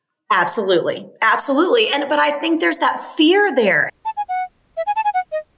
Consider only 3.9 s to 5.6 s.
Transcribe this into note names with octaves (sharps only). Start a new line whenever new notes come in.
A5
G#5
F#5
E5
G#5
A5
G#5
F#5
D#5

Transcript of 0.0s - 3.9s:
Absolutely. Absolutely. And but I think there's that fear there.